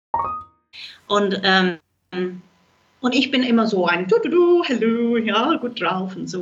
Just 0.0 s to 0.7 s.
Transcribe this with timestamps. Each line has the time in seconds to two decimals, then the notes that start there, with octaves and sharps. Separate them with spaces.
0.14 A#5
0.19 C#6
0.24 D#6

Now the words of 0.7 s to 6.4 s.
Und, ähm, und ich bin immer so ein du, du, du, hallo, ja, gut drauf und so.